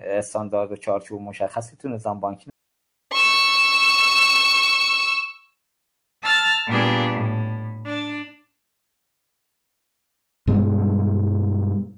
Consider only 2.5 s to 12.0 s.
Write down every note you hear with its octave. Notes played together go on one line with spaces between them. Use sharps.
C#6 E6
A5 E6 F6 A6
A#2 G3 A#3 B3 D4 G#4
A2
D4
G2 B2 G3 G#3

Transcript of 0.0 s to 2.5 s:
استاندارد و چارچوب مشخصی تو نظام بانکی